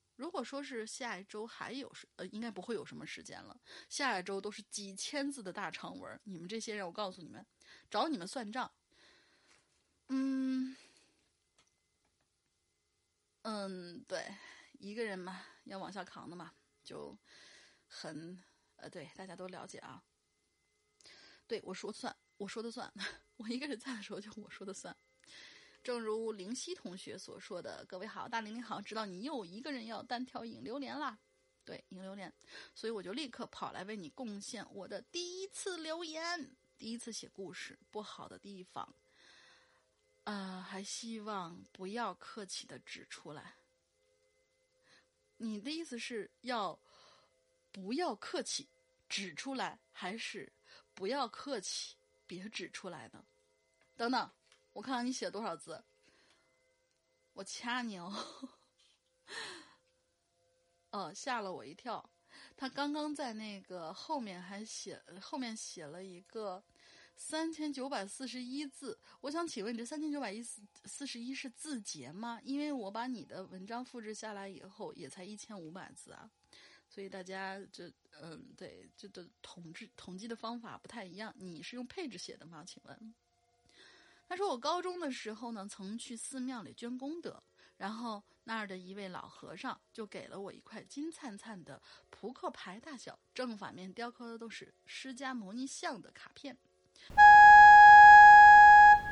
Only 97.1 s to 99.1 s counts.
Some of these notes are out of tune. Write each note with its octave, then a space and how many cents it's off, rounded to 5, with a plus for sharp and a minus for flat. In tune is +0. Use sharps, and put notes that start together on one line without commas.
G#5 +5